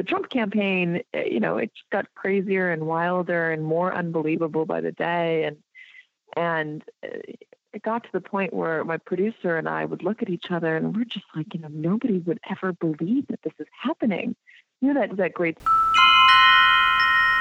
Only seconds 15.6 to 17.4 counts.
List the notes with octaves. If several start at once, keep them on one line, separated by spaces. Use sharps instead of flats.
E6
C6 F6 C7 D#7 F#7
F6 F#6 A#6 B6 G7
A#6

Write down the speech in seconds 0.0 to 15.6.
Trump campaign, eh, you know, it just got crazier and wilder and more unbelievable by the day. And and uh, it got to the point where my producer and I would look at each other and we're just like, you know, nobody would ever believe that this is happening. You know that that great